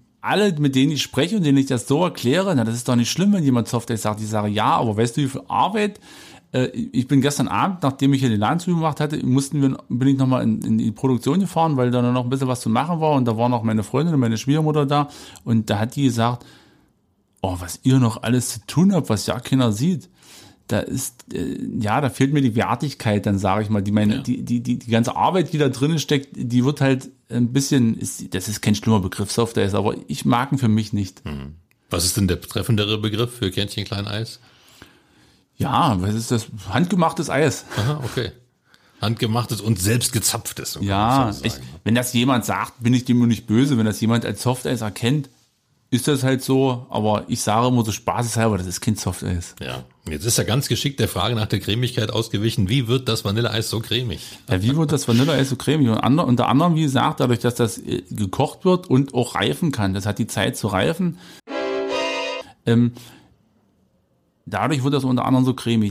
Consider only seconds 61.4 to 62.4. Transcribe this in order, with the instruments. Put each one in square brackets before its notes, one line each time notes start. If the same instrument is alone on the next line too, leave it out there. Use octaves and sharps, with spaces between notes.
[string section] C#4 E4 G4 C5 D5 E5
B4 C5 D5 E5 A#5 D#6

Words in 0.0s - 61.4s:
alle, mit denen ich spreche und denen ich das so erkläre, na, das ist doch nicht schlimm, wenn jemand Software sagt. Ich sage, ja, aber weißt du, wie viel Arbeit äh, ich bin gestern Abend, nachdem ich hier den Laden zugemacht hatte, mussten wir, bin ich nochmal in, in die Produktion gefahren, weil da noch ein bisschen was zu machen war und da war noch meine Freundin und meine Schwiegermutter da und da hat die gesagt, oh, was ihr noch alles zu tun habt, was ja keiner sieht. Da ist, äh, ja, da fehlt mir die Wertigkeit, dann sage ich mal, die meine, ja. die, die, die, die ganze Arbeit, die da drinnen steckt, die wird halt ein bisschen, ist, das ist kein schlimmer Begriff, Software ist, aber ich mag ihn für mich nicht. Mhm. Was ist denn der treffendere Begriff für Kännchen Klein Eis? Ja, was ist das? Handgemachtes Eis. Aha, okay. Handgemachtes und selbst gezapftes. So ja, ich, wenn das jemand sagt, bin ich dem nur nicht böse. Wenn das jemand als Softeis erkennt, ist das halt so. Aber ich sage immer so spaßeshalber, das ist kein Softeis. Ja, jetzt ist er ganz geschickt der Frage nach der Cremigkeit ausgewichen. Wie wird das Vanilleeis so cremig? Ja, wie wird das Vanilleeis so cremig? Und ander, unter anderem, wie gesagt, dadurch, dass das äh, gekocht wird und auch reifen kann. Das hat die Zeit zu reifen.